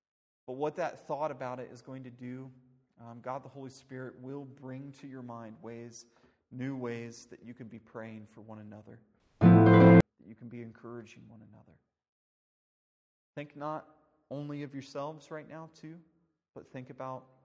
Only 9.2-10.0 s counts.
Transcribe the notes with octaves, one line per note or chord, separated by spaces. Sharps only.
A2 F3 B3 E4
C5
B4
C4 C5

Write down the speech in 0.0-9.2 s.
But what that thought about it is going to do, um, God the Holy Spirit will bring to your mind ways, new ways that you can be praying for one another,